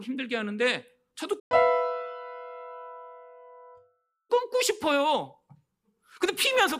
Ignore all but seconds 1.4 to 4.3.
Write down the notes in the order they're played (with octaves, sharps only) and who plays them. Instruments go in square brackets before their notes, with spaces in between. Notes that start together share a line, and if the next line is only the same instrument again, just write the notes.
[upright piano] B4 E5 F5